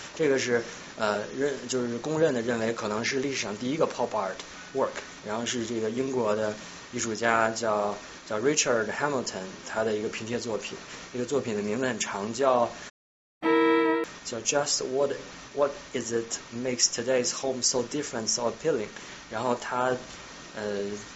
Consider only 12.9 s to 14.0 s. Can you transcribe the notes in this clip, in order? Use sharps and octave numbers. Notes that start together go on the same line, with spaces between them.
E4 A#4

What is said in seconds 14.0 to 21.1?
叫 Just what what is it makes today's home so different so appealing。然后他呃